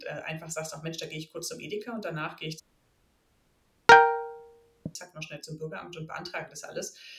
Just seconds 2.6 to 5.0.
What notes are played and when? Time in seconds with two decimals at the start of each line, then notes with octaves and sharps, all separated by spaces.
3.89 A#4 G5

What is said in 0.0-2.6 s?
äh, einfach sagst, ach Mensch, da gehe ich kurz zum Edeka und danach gehe ich